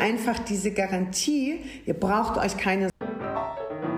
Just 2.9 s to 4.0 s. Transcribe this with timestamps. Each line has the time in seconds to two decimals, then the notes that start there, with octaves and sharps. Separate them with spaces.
3.01 G3 A3 B3
3.19 G#1 C#2 G4 D#5 E6
3.35 E5 A5 A#5 C#6
3.57 A4 C#5
3.70 D#3
3.82 A2 D#3 E3 F#3 B3